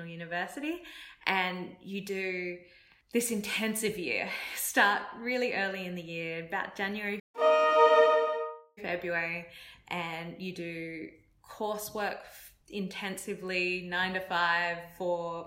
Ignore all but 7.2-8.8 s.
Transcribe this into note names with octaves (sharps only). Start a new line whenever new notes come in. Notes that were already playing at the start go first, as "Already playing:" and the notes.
A#4 D#5